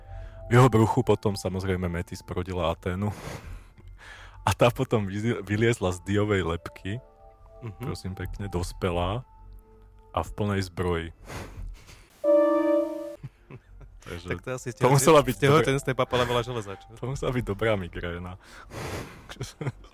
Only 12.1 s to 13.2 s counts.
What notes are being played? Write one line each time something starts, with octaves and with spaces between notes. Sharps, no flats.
D#4 E4 D5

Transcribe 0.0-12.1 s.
V jeho bruchu potom samozrejme Metis porodila Aténu a tá potom vyliezla z diovej lepky, Mhm. prosím pekne, dospelá a v plnej zbroji.